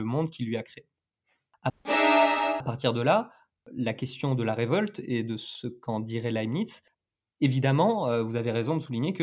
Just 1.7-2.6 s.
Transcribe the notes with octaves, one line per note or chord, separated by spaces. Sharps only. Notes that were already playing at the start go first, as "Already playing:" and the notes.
D4 D#4 G#4 E5 A#5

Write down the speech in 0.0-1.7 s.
monde qu'il lui a créé. À